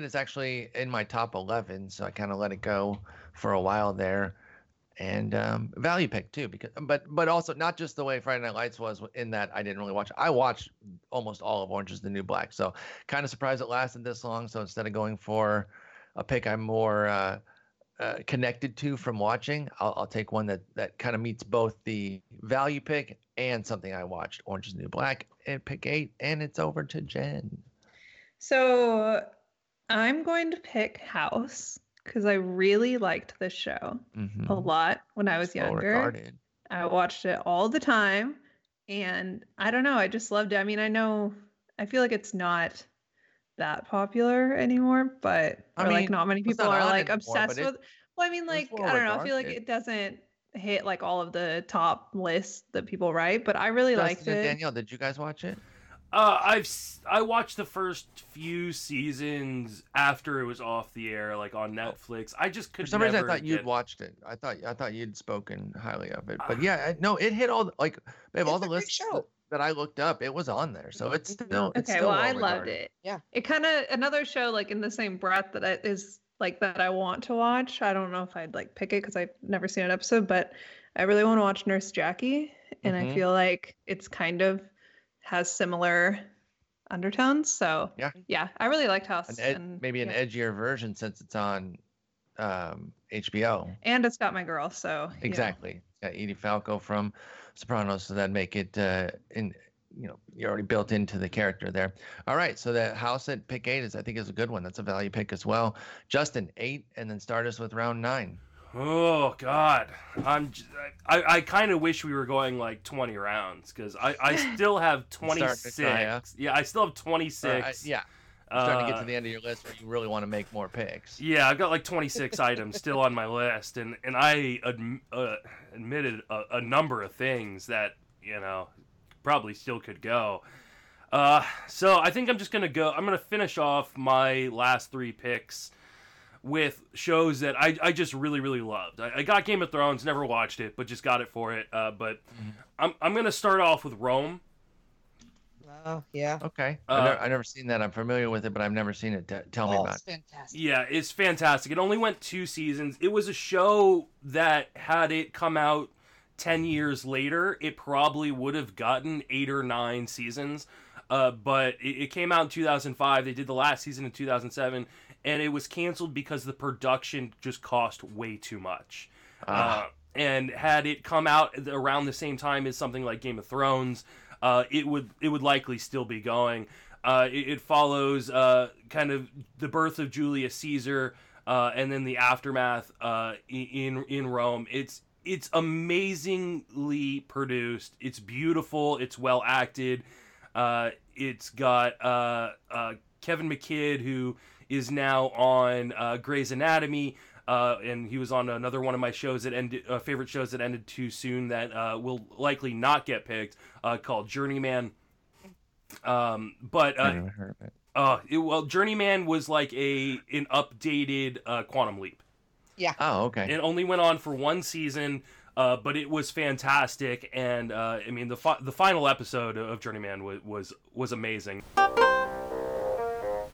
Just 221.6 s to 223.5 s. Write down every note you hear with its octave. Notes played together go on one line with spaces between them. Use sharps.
C2 G4
A#4
G3 C5
C2
C2
G#2
A#3
G#2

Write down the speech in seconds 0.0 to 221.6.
It's actually in my top 11. So I kind of let it go for a while there. And um, value pick too, because but but also not just the way Friday Night Lights was in that I didn't really watch. I watched almost all of Orange is the New Black, so kind of surprised it lasted this long. So instead of going for a pick I'm more uh, uh, connected to from watching, I'll, I'll take one that that kind of meets both the value pick and something I watched, Orange is the New Black, and pick eight, and it's over to Jen. so I'm going to pick House because I really liked this show Mhm. a lot when I was younger. regarded. I watched it all the time and I don't know, I just loved it. I mean, I know I feel like it's not that popular anymore, but I or like not many people not are on like anymore, obsessed it- with Well, I mean like I don't know, I feel like it doesn't hit like all of the top lists that people write, but I really liked Justin and it. Danielle, did you guys watch it? Uh, I've I watched the first few seasons after it was off the air, like on Netflix. I just could For some reason, I never thought you'd get- watched it. I thought I thought you'd spoken highly of it. But yeah, I, no, it hit all the- like babe, all the a great lists show. That, that I looked up. It was on there, so it's still. It's Okay, still well, I loved it. Yeah. It kind of another show like in the same breath that I, is like that I want to watch. I don't know if I'd like pick it because I've never seen an episode, but I really want to watch Nurse Jackie, and Mhm. I feel like it's kind of has similar undertones. So Yeah. yeah, I really liked House, An ed- and maybe an yeah. edgier version since it's on um, HBO. and it's got my girl. So you know. Exactly. It's got Edie Falco from Sopranos, so that make it uh, in. You know, you're already built into the character there. All right, so the house at pick eight is, I think, is a good one. That's a value pick as well. Justin eight, and then start us with round nine. Oh God, I'm. j- I, I kind of wish we were going like 20 rounds because I, I still have 26. try, huh? Yeah, I still have Uh, 26. I- yeah, starting to get Uh, to the end of your list where you really want to make more picks. Yeah, I've got like 26 items still on my list, and and I adm- uh, admitted a, a number of things that you know probably still could go. Uh, so I think I'm just gonna go. I'm gonna finish off my last three picks with shows that I, I just really really loved. I, I got Game of Thrones, never watched it, but just got it for it. Uh, but I'm I'm gonna start off with Rome. Oh, yeah. Okay, Uh, I've, never, I've never seen that. I'm familiar with it, but I've never seen it. T- tell me Oh, about it's it. fantastic. Yeah, it's fantastic. It only went two seasons. It was a show that had it come out 10 years later, it probably would have gotten eight or nine seasons. Uh, but it, it came out in 2005. They did the last season in 2007, and it was canceled because the production just cost way too much. Ah. Uh, and had it come out around the same time as something like Game of Thrones, uh, it would it would likely still be going. Uh, it, it follows uh, kind of the birth of Julius Caesar uh, and then the aftermath uh, in in Rome. It's it's amazingly produced. It's beautiful. It's well acted. It's got Kevin McKidd, who is now on Grey's Anatomy, uh, and he was on another one of my shows that ended, uh, favorite shows that ended too soon that uh, will likely not get picked, uh, called Journeyman. Um, but I uh, never heard of it. uh, it, well, Journeyman was like a an updated uh, Quantum Leap. Yeah. Oh, okay. It only went on for one season, uh, but it was fantastic. And uh, I mean, the fi- the final episode of Journeyman was was, was amazing.